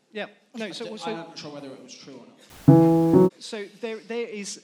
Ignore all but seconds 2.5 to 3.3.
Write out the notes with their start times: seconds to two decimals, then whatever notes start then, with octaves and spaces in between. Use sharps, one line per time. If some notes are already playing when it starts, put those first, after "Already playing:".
2.68 E3
3.13 F#3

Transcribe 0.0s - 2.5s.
Yeah, no. So, so, I'm not sure whether it was true or not.